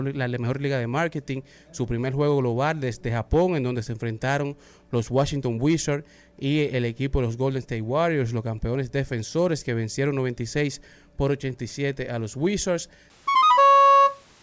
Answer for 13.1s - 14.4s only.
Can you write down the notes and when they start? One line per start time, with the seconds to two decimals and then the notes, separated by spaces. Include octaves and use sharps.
13.28 C#6
13.35 C6
13.43 D#6
13.50 B5
13.58 C#5